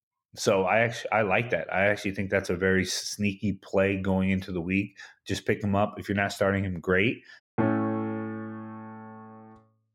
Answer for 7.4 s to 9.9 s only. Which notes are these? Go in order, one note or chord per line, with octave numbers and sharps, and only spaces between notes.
A2 A3 C#4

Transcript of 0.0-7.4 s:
so I actually I like that. I actually think that's a very sneaky play going into the week. Just pick him up if you're not starting him, great,